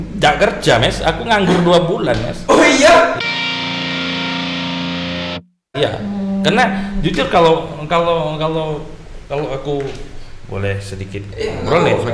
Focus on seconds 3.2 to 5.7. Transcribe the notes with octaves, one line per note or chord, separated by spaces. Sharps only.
F2 A#4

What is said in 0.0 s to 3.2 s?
Jak kerja mes, aku nganggur dua bulan mes. Oh iya.